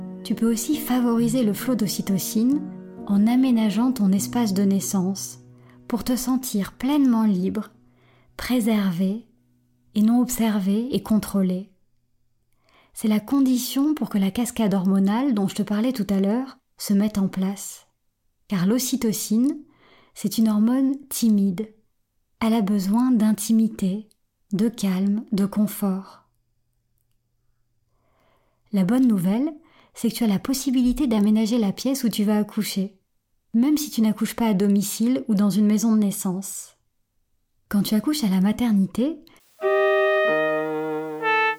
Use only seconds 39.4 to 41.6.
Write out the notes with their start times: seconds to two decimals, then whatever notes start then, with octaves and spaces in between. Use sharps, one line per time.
39.61 G4 D#5
40.28 D#3
41.23 A4